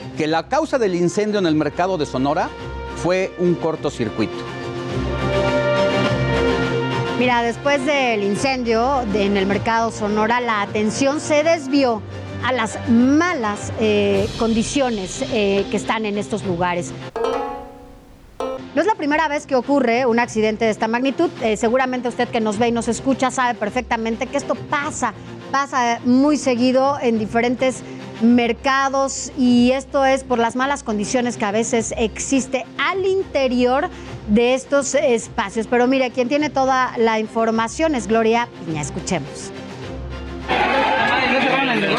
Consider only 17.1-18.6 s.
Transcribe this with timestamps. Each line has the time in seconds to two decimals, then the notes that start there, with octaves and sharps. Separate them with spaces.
17.16 A#3
17.24 C4
17.33 B3 C#4
18.40 C4